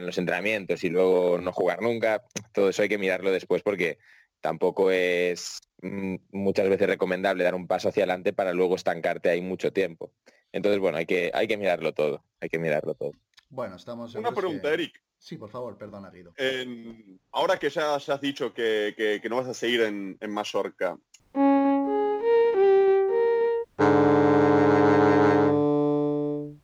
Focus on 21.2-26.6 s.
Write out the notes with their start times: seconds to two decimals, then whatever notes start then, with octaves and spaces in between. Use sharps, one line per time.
21.37 C#4
21.86 G#4
22.24 A#4
22.57 G4
23.10 A#4
23.80 G#2 D3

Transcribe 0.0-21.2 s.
en los entrenamientos y luego no jugar nunca. Todo eso hay que mirarlo después porque tampoco es mm, muchas veces recomendable dar un paso hacia adelante para luego estancarte ahí mucho tiempo. Entonces, bueno, hay que, hay que mirarlo todo, hay que mirarlo todo. Bueno, estamos... Una pregunta, Eric. Sí, por favor, perdona, Guido. ahora que ya, has dicho que, no vas a seguir en, en Mallorca,